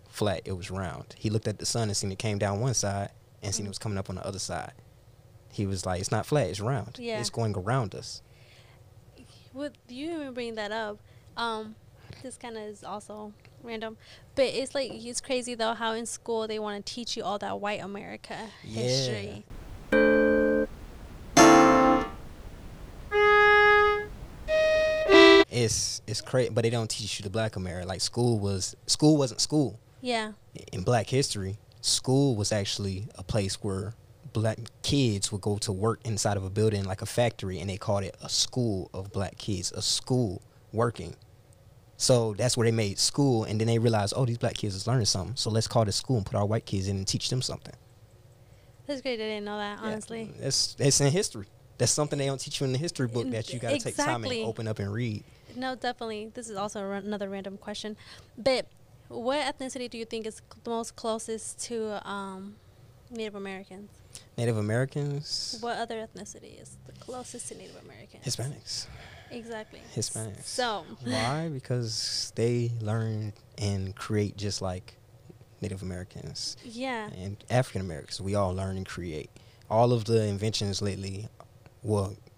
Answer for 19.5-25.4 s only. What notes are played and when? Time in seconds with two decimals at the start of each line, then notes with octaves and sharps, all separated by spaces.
19.92 A3 D4 A4 C5 G6
21.37 D#2 C4 D4 E4 A4 F5
23.13 G#4
24.50 D#5
25.08 E4 G4